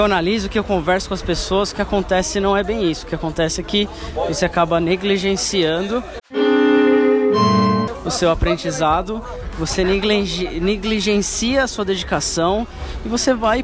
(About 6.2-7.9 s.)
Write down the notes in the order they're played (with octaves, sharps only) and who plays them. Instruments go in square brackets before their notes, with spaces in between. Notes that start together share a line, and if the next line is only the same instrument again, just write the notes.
[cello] C4 [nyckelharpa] D4 [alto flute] G#4
[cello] G2 A#2 [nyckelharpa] A3 C6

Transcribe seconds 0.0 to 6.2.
eu analiso, que eu converso com as pessoas, o que acontece não é bem isso. O que acontece é que você acaba negligenciando